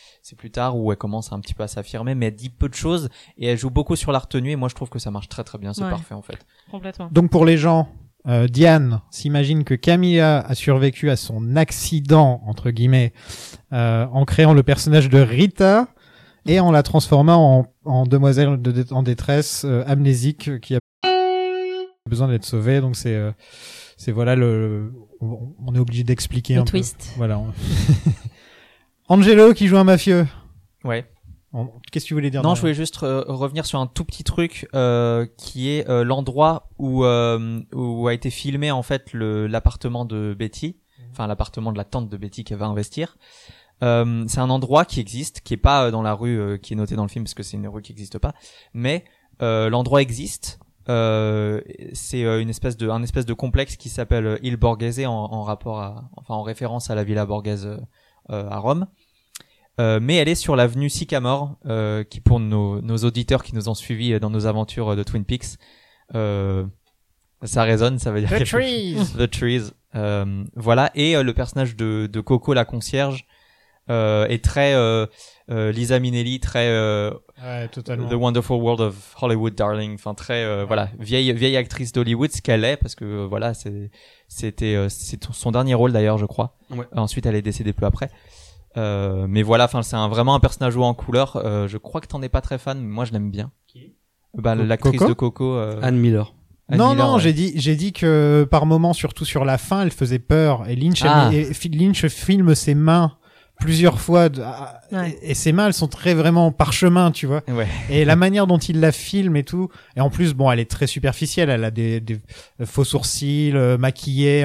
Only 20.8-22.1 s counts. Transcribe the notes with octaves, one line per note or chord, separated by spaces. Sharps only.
F#4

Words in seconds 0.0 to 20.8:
c'est plus tard où elle commence un petit peu à s'affirmer mais elle dit peu de choses et elle joue beaucoup sur la retenue et moi je trouve que ça marche très très bien c'est Ouais. parfait en fait Complètement. Donc pour les gens, euh, Diane s'imagine que Camilla a survécu à son accident entre guillemets euh, en créant le personnage de Rita et en la transformant en, en demoiselle de, en détresse euh, amnésique euh, qui a